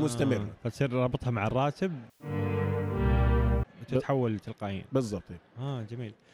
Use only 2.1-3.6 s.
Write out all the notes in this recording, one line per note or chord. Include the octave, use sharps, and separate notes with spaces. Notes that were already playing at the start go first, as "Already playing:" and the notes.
G2 D3 F#3 A#3
C2 A#2 G3 A#3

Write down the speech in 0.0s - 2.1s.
ومستمر. فتصير رابطها مع الراتب